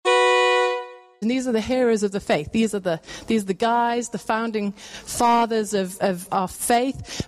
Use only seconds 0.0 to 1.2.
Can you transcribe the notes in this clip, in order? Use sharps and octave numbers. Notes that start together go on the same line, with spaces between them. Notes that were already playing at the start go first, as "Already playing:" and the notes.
F#4 B4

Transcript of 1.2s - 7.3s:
And these are the heroes of the faith. These are the, these are the guys, the founding fathers of, of our faith.